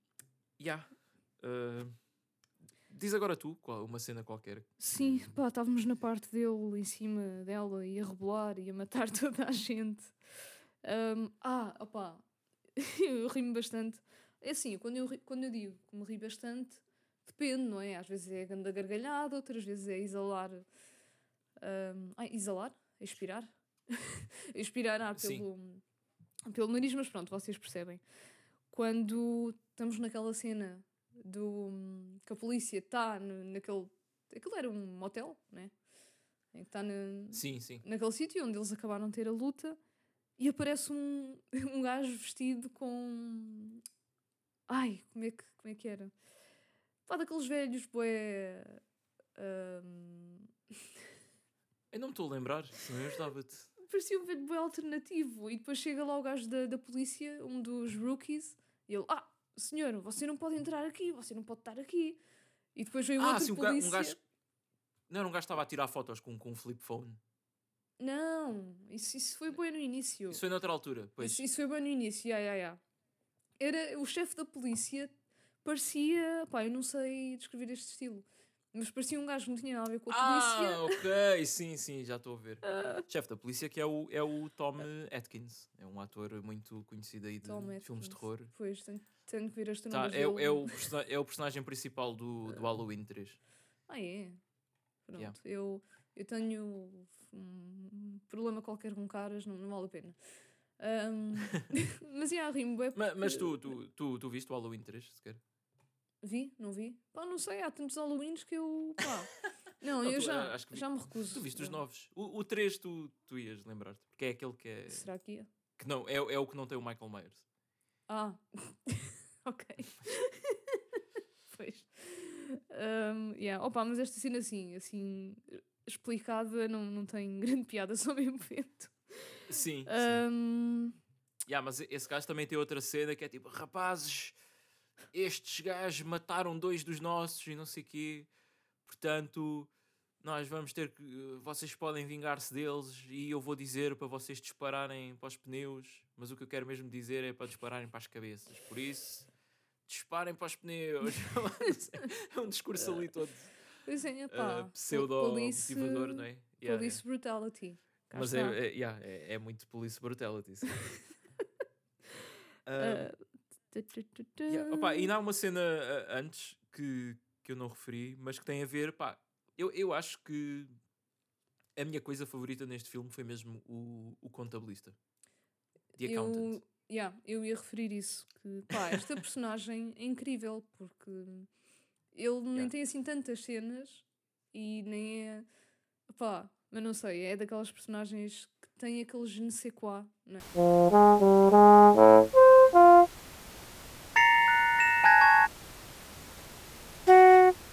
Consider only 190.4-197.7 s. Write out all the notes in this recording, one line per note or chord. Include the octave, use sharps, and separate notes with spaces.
F3
G#3
G3
G#3
A2
C5
F4
A#5 A6 A#6 C7 C#7 F7
F#6
A#6 E7
G#5 A5 F#6 G#6 A#6
A5 C#6 G#6
F#4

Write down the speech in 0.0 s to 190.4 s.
yeah. uh, diz agora tu qual- uma cena qualquer. Sim, pá, estávamos na parte dele, em cima dela, e a rebolar e a matar toda a gente. Ahm, ah, opá, eu ri-me bastante. É assim, quando eu, quando eu digo que me ri bastante, depende, não é? Às vezes é a gargalhada, outras vezes é exalar. ahm, ai, exalar? Expirar? Expirar ar pelo, pelo nariz, mas pronto, vocês percebem. Quando estamos naquela cena do que a polícia está naquele. Aquilo era um motel, né? Em que está na, Sim, sim. naquele sítio onde eles acabaram de ter a luta e aparece um, um gajo vestido com. Ai, como é que, como é que era? Pá, daqueles velhos, bué. ahm, Eu não me estou a lembrar, senão eu ajudava-te. parecia um velho bué alternativo. E depois chega lá o gajo da, da polícia, um dos rookies, e ele: Ah, senhor, você não pode entrar aqui, você não pode estar aqui. E depois vem o Ah, outro sim, um, ga- polícia. um gajo. Não, era um gajo que estava a tirar fotos com, com um flip phone. Não, isso, isso foi bem no início. Isso foi noutra altura. Pois. Isso, isso foi bem no início, ya, ya, ya. Era o chefe da polícia, parecia, pá, eu não sei descrever este estilo. Mas parecia um gajo que não tinha nada a ver com a polícia. Ah, ok, sim, sim, já estou a ver. Chefe da polícia que é o, é o Tom Atkins. É um ator muito conhecido aí de filmes de terror. Pois, tenho, tenho que ver esta Tá, é, o- é, o, é o personagem principal do, do Halloween 3. Ah, é? Pronto, Yeah. eu, eu tenho um problema qualquer com caras, não, não vale a pena. Ahm, mas, yeah, rimo, é Ma- Mas, porque- tu, tu, tu, tu viste o Halloween 3 sequer? Vi? Não vi? Pá, não sei, há tantos Halloweens que eu. Pá. Não, Não, eu tu, já, já me recuso. Tu viste os novos. O, o 3 tu, tu ias lembrar-te, porque é aquele que é. Será que ia? Que não, é, é o que não tem o Michael Myers. Ah, ok. pois. Um, yeah. Opa, mas esta cena assim, assim, explicada, não, não tem grande piada, só mesmo vento. Sim, sim. Um, Yeah, mas esse gajo também tem outra cena que é tipo: rapazes, estes gajos mataram dois dos nossos e não sei o quê, portanto, nós vamos ter que. Vocês podem vingar-se deles e eu vou dizer para vocês dispararem para os pneus, mas o que eu quero mesmo dizer é para dispararem para as cabeças. Por isso, disparem para os pneus. é um discurso ali todo pois é, uh, pá. pseudo-motivador, não é? Yeah, Police brutality. Cá Mas é, é, yeah, é, é muito police brutality. Ah, Uh, tu. Yeah, opa, e ainda há uma cena uh, antes que, que eu não referi, mas que tem a ver, pá, eu, eu acho que a minha coisa favorita neste filme foi mesmo o, o contabilista. The Accountant. eu, yeah, eu ia referir isso. Que, pá, esta personagem é incrível porque ele nem Yeah. tem assim tantas cenas e nem é. Pá, mas não sei, é daquelas personagens que tem aquele je ne sais quoi, não